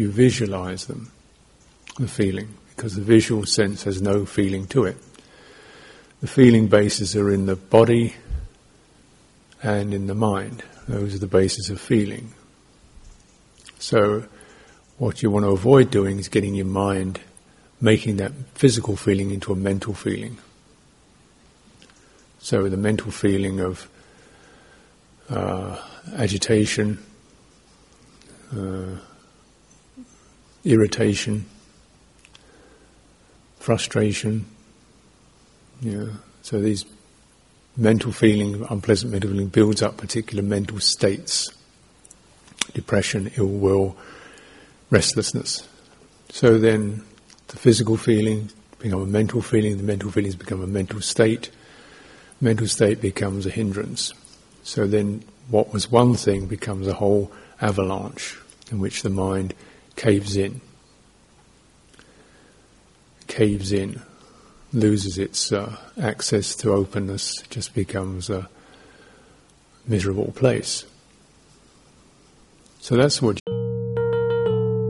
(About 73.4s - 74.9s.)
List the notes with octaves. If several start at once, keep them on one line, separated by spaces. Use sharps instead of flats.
A#2 F#3 A#4
A#4
A#4
A#4
A#2 F#3 A4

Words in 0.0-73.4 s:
you visualize them, the feeling, because the visual sense has no feeling to it. The feeling bases are in the body and in the mind. Those are the bases of feeling. So what you want to avoid doing is getting your mind making that physical feeling into a mental feeling. So the mental feeling of uh, agitation, uh, irritation, frustration. Yeah. So these mental feeling, unpleasant mental feeling, builds up particular mental states: depression, ill will, restlessness. So then, the physical feeling become a mental feeling. The mental feelings become a mental state. Mental state becomes a hindrance. So then what was one thing becomes a whole avalanche in which the mind caves in. Caves in, loses its uh, access to openness, just becomes a miserable place. So that's what